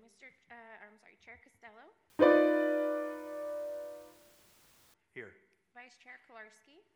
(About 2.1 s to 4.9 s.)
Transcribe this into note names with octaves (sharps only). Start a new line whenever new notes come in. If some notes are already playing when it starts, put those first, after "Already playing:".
D#4 F4 B4 D5